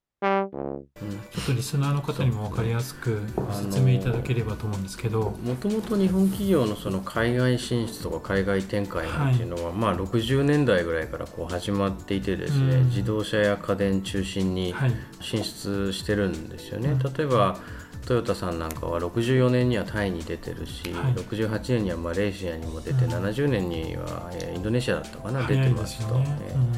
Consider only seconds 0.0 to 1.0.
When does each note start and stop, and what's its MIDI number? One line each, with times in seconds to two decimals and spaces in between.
0.22 0.42 55
0.52 0.77 37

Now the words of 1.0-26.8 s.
ちょっとリスナーの方にも分かりやすく説明いただければと思うんですけど。もともと日本企業のその海外進出とか海外展開なんていうのは、はい、まあ、60年代ぐらいからこう始まっていてですね、自動車や家電中心に 進出してるんですよね。はい、例えば トヨタさんなんかは64年にはタイに出てるし、はい、68年にはマレーシアにも出て、うん、70年にはインドネシアだったかな出てますと、ね